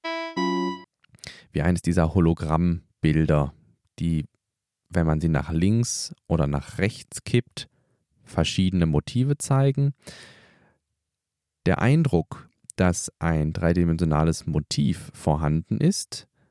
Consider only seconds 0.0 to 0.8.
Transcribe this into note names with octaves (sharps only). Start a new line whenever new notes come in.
E4
F#3 C#4 F4 B5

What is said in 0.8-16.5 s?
wie eines dieser Hologrammbilder, die, wenn man sie nach links oder nach rechts kippt, verschiedene Motive zeigen. Der Eindruck, dass ein dreidimensionales Motiv vorhanden ist,